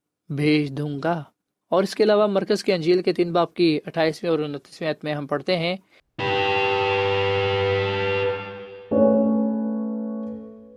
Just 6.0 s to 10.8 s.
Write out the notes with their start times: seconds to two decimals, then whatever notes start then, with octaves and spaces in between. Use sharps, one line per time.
6.20 G4 B4
8.91 A3 C#4 B4 C#5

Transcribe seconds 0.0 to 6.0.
بھیج دوں گا۔ اور اس کے علاوہ مرکز کے انجیل کے تین باپ کی اٹھائیسویں اور انتیسویں عت میں ہم پڑھتے ہیں۔